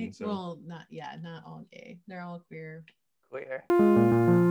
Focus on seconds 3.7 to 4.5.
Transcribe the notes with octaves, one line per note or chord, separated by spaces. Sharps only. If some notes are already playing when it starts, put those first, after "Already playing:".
Already playing: F4
G#3
A#2
A#2
F3